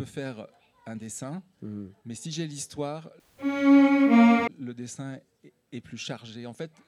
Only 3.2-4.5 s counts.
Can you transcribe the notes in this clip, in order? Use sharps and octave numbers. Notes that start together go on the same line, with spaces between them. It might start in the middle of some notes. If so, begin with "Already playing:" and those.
C#4
A#3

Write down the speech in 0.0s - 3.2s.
faire un dessin, Mhm. mais si j'ai l'histoire,